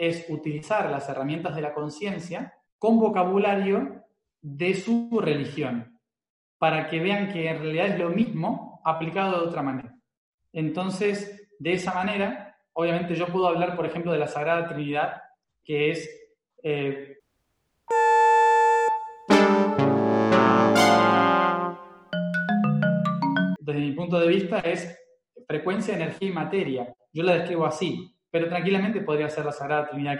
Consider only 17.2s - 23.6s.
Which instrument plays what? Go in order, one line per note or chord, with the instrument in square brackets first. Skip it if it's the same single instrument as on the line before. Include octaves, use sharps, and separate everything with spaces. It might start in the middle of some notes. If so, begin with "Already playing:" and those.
[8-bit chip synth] A#4 [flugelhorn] A5
[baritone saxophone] G3 [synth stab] G#3 D4 A4
[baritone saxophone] A2 [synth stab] C#3 [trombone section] F#3 G3 C#4
[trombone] C3 [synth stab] F#3 [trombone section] G3 C#4
[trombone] F3 [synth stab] F5 F#5 C6
[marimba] F3
F#6
G#3
D3
F3
D6
C#4
F#3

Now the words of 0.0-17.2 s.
es utilizar las herramientas de la conciencia con vocabulario de su religión, para que vean que en realidad es lo mismo aplicado de otra manera. Entonces, de esa manera, obviamente yo puedo hablar, por ejemplo, de la Sagrada Trinidad, que es, eh,